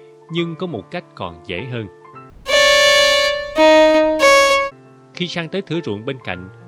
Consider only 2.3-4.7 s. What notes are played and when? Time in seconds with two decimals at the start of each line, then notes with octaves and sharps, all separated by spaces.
2.49 C#5 D5
3.57 D#4
4.21 C#5